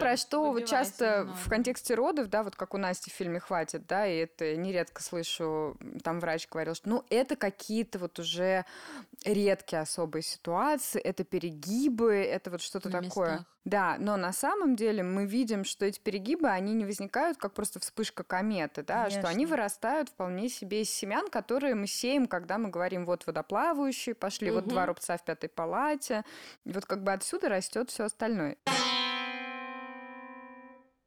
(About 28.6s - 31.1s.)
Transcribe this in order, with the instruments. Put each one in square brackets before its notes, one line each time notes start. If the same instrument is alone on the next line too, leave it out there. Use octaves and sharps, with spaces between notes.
[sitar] B3 C4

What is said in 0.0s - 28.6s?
про что вот часто в контексте родов, да, вот как у Насти в фильме «Хватит», да, и это нередко слышу, там врач говорил, что, ну, это какие-то вот уже редкие особые ситуации, это перегибы, это вот что-то такое. местах. Да, но на самом деле мы видим, что эти перегибы, они не возникают как просто вспышка кометы, да, а что они Конечно. вырастают вполне себе из семян, которые мы сеем, когда мы говорим, вот водоплавающие пошли, вот Мгм. два рубца в пятой палате, и вот как бы отсюда растет все остальное.